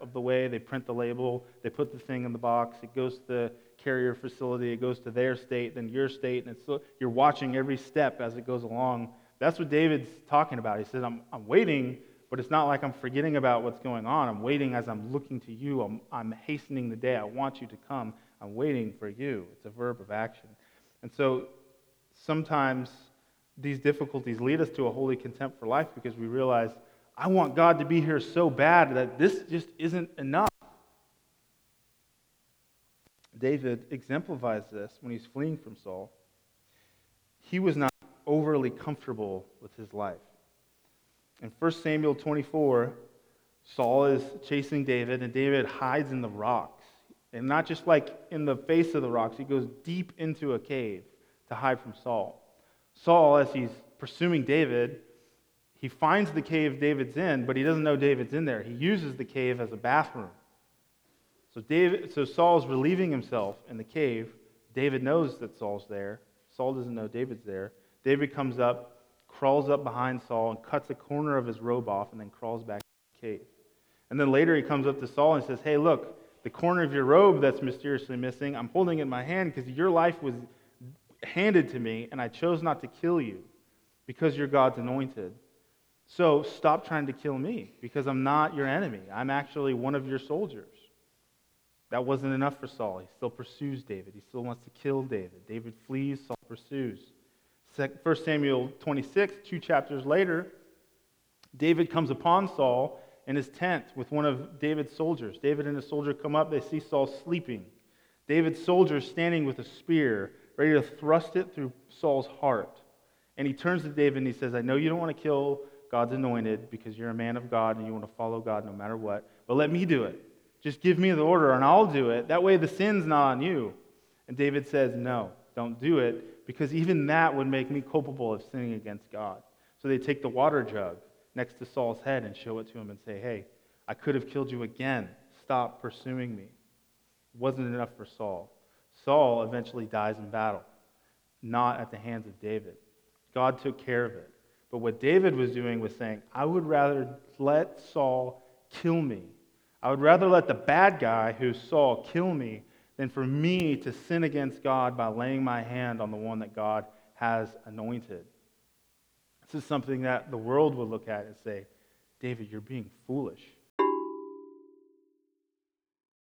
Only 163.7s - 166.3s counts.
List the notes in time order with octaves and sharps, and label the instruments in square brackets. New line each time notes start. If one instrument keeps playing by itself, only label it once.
[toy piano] D4 E4 F#4 G4 B5